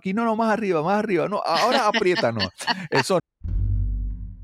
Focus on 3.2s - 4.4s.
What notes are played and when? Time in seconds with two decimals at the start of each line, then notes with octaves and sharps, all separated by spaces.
3.44 G1 F2